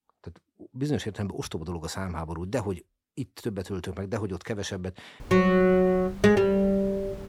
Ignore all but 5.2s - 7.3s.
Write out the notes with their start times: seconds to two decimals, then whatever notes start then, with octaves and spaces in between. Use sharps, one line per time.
5.31 F#3
6.24 G#3
6.37 G3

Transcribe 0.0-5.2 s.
Tehát bizonyos értelemben ostoba dolog a számháború, de hogy itt többet öltünk meg, de hogy ott kevesebbet.